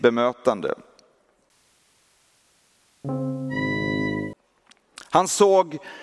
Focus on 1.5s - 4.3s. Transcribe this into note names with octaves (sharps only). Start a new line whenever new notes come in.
C#3 C4
G#1 B5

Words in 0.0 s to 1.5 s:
bemötande.